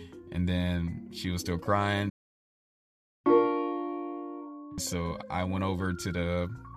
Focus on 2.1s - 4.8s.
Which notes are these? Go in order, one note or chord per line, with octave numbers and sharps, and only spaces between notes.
D4 F4 A#4 C#6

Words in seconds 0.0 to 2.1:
and then she was still crying.